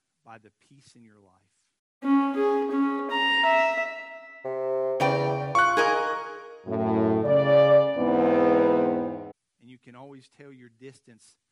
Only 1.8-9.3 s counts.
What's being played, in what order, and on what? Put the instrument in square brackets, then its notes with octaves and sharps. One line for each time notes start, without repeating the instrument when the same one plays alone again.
[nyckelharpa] C#4
G#4
C#4
A#5
E5
[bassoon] C3
[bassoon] E2 [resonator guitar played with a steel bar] C#3 D5 G5
[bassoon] F4 [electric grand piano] C#6 F#6
[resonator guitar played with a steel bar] G#4 A#4 D#5
[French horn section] F#2 A2
C#3 D5
E2 G#2 B3 C4